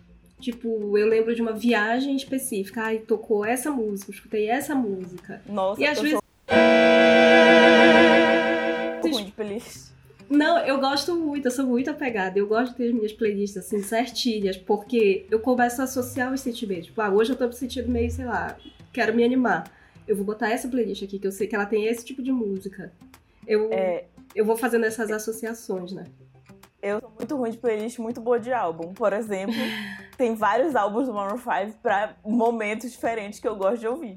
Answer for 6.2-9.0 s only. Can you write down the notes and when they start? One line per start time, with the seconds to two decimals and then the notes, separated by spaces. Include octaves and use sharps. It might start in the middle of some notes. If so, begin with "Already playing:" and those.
6.49 A#3 E4 B4 C#5 G5